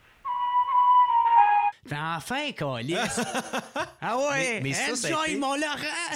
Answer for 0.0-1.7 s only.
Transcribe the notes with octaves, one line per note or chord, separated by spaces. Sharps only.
C#6
B5
C#6
B5
A#5
A#5
G#5